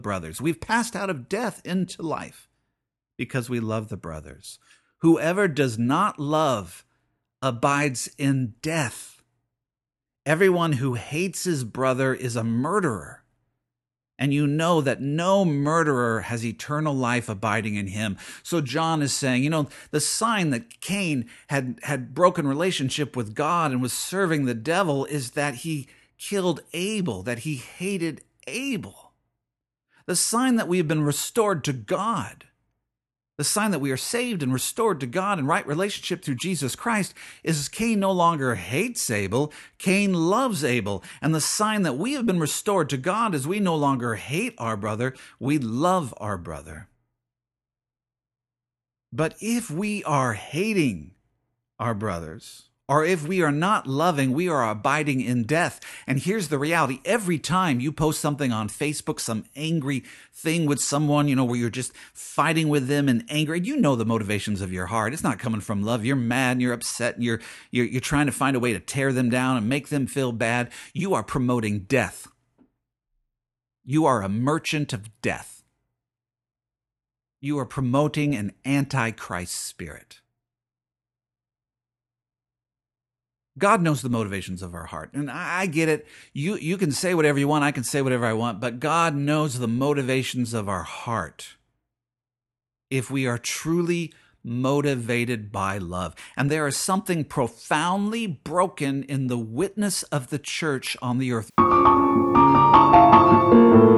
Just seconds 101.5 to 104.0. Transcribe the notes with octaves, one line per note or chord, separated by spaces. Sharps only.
F3 C#6
D6
C#4
A5 C#6
C#4
F3
C#3 A#5 D6
C#3 A#5 D6
E4 A5 C#6
E4 F5 A5
F3 A5 C#6
F3
A#3
A2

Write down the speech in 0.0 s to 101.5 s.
brothers. We've passed out of death into life because we love the brothers. Whoever does not love abides in death. Everyone who hates his brother is a murderer. And you know that no murderer has eternal life abiding in him. So John is saying, you know, the sign that Cain had, had broken relationship with God and was serving the devil is that he killed Abel, that he hated Abel. The sign that we have been restored to God the sign that we are saved and restored to God in right relationship through Jesus Christ is Cain no longer hates Abel, Cain loves Abel. And the sign that we have been restored to God is we no longer hate our brother, we love our brother. But if we are hating our brothers, or if we are not loving, we are abiding in death. And here's the reality. Every time you post something on Facebook, some angry thing with someone, you know, where you're just fighting with them and angry, you know the motivations of your heart. It's not coming from love. You're mad and you're upset and you're, you're, you're trying to find a way to tear them down and make them feel bad. You are promoting death. You are a merchant of death. You are promoting an antichrist spirit. God knows the motivations of our heart. And I, get it. You, you can say whatever you want. I can say whatever I want, but God knows the motivations of our heart. If we are truly motivated by love. And there is something profoundly broken in the witness of the church on the earth.